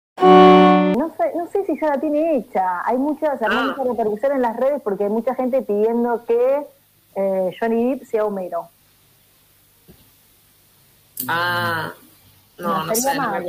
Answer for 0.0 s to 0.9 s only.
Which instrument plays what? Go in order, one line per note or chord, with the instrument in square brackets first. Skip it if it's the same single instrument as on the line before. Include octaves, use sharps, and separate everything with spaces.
[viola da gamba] F#3 D4 [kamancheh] F#4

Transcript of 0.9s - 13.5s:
No sé, no sé si ya la tiene hecha. Hay muchas, hay Ah. mucha repercusión en las redes porque hay mucha gente pidiendo que eh, Johnny Depp sea Homero. Ah, no, No no sé, estaría no me mal.